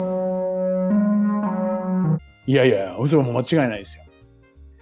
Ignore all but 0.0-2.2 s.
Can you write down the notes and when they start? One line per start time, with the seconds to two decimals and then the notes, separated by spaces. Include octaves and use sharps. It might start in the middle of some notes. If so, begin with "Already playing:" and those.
Already playing: F#3
0.90 G#3
1.43 G#3
1.46 F#3
2.04 D#3